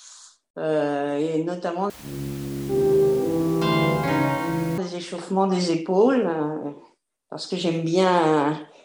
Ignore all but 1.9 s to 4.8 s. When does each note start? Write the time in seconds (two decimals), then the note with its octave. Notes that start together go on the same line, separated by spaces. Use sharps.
2.01 C#2
2.69 D#2 C3 G4
3.19 C2 G2 E3
3.61 D2 C5 F5
4.03 C#3 C#4 D#4
4.38 C#2 E3